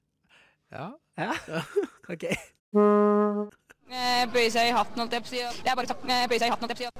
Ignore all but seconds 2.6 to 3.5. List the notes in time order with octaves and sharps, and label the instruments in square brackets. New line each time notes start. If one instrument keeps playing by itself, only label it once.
[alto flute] G#3